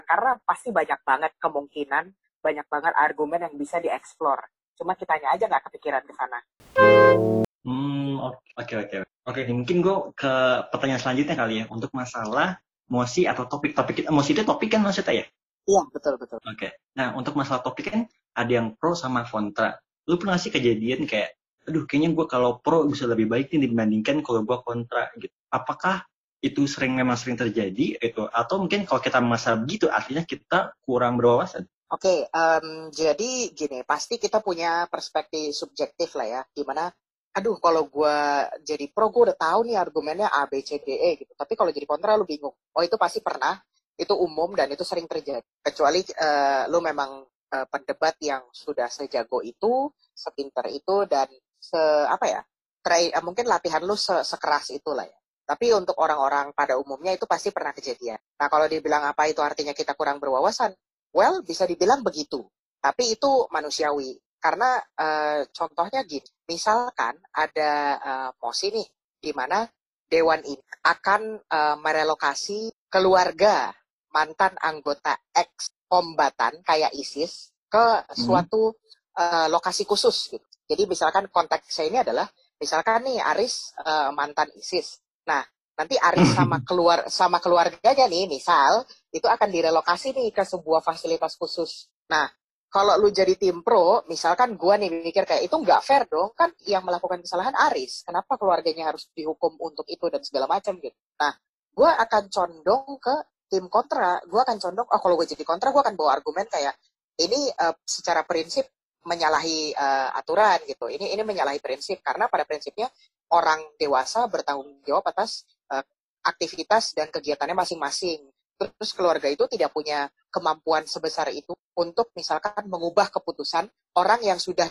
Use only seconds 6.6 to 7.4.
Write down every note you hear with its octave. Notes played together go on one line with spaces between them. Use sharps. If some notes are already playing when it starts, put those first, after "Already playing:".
A2 F#3 A3 G#4 C5